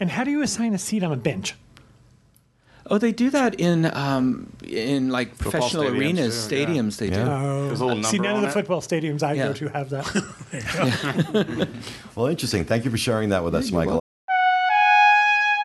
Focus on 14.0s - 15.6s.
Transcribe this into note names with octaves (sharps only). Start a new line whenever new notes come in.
F#5
G#5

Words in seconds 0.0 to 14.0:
And how do you assign a seat on a bench? oh, they do that in um, in like professional stadiums, arenas, too, yeah. stadiums. They do. Oh, There's see, none of the it. football stadiums I Yeah. go to have that. Well, interesting. Thank you for sharing that with us, Michael.